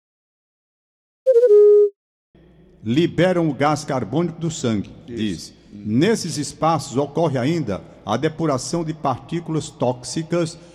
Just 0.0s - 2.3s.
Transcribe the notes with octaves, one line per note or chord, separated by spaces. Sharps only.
C5
A#4
B4
G#4